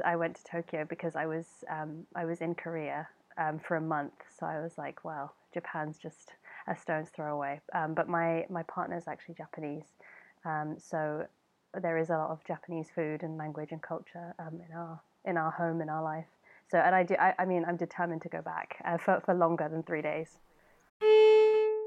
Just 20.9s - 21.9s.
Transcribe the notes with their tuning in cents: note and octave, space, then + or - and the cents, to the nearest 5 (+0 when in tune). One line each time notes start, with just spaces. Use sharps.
A4 -30